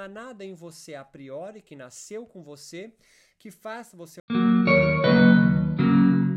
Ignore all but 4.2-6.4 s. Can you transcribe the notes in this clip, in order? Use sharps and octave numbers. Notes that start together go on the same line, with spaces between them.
F#3 A#3
D#2 A#4 C#5
C#3 F#3 A#3 B4 D#5
D#2
C#3 F#3 A#3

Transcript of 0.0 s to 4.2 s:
há nada em você a priori que nasceu com você que faça você